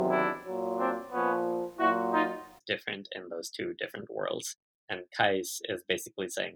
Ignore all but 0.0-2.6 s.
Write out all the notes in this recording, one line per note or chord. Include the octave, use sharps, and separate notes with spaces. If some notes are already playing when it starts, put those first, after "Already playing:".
Already playing: E2 C3 D#3 F#3
D4 E4
A#2 F#3
C4 D4
A#2 F3 B3 C#4
A#2 F#3 E4 F#4
D#4 F4